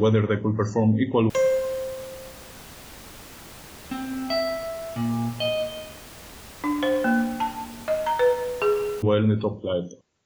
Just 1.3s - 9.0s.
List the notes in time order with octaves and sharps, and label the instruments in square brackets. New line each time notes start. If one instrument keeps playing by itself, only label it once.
[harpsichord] C5
[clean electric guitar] C4
E5
A#2
D#5
[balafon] D4
C5
A#3
A5
D#5
A#5
B4
G#4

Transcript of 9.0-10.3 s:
well in the top flight.